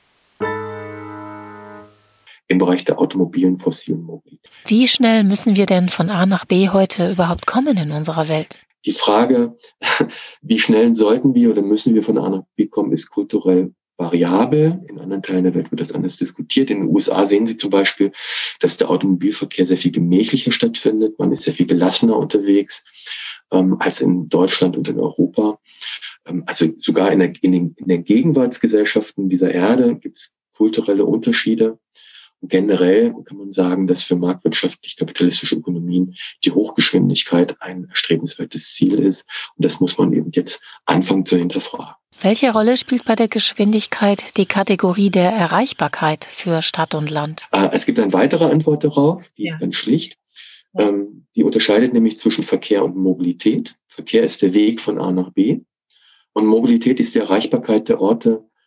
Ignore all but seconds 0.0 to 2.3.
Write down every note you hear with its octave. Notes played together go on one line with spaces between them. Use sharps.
G#2 A4 B5 A6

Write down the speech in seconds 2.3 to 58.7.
im Bereich der automobilen fossilen Mobilität. Wie schnell müssen wir denn von A nach B heute überhaupt kommen in unserer Welt? Die Frage, wie schnell sollten wir oder müssen wir von A nach B kommen, ist kulturell variabel. In anderen Teilen der Welt wird das anders diskutiert. In den USA sehen Sie zum Beispiel, dass der Automobilverkehr sehr viel gemächlicher stattfindet. Man ist sehr viel gelassener unterwegs ähm, als in Deutschland und in Europa. Ähm, also sogar in, der, in, den, in den Gegenwartsgesellschaften dieser Erde gibt es kulturelle Unterschiede. Generell kann man sagen, dass für marktwirtschaftlich kapitalistische Ökonomien die Hochgeschwindigkeit ein erstrebenswertes Ziel ist. Und das muss man eben jetzt anfangen zu hinterfragen. Welche Rolle spielt bei der Geschwindigkeit die Kategorie der Erreichbarkeit für Stadt und Land? Ah, es gibt eine weitere Antwort darauf, die ja. ist ganz schlicht. Ähm, die unterscheidet nämlich zwischen Verkehr und Mobilität. Verkehr ist der Weg von A nach B und Mobilität ist die Erreichbarkeit der Orte